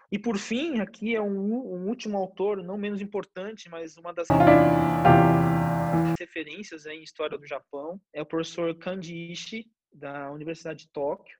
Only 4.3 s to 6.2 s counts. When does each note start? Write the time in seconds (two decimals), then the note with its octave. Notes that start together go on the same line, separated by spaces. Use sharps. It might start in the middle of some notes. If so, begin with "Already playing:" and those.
Already playing: E2 C3 E3 C#4 D#4
4.40 F4
4.47 D4 E4
5.05 E2 C3 E3 F4 G4
5.93 E3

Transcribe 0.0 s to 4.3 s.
E por fim, aqui é um, um, último autor, não menos importante, mas uma das